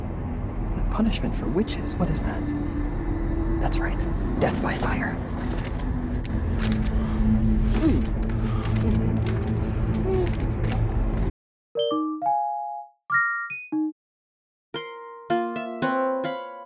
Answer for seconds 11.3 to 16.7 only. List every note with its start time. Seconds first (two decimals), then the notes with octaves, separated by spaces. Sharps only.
11.75 A#4 D5 G7
11.91 D#4 D6
12.22 F5 G#5
13.10 D6 F6 A#6
13.50 D#7
13.72 D#4
14.74 A#4 C6
15.30 A#3 F4
15.56 E5
15.82 C4 B4 C#5
16.24 C#5 F5 B5